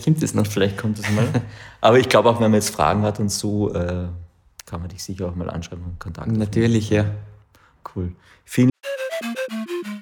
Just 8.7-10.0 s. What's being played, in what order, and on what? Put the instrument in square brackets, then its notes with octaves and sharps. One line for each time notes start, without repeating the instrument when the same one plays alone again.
[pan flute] C#5
C5
E5
A#3
C5
A3
F4
G#3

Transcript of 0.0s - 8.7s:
kommt es noch. Vielleicht kommt das mal. Aber ich glaube auch, wenn man jetzt Fragen hat und so, äh, kann man dich sicher auch mal anschreiben und Kontakt. Natürlich, ja. Cool. Vielen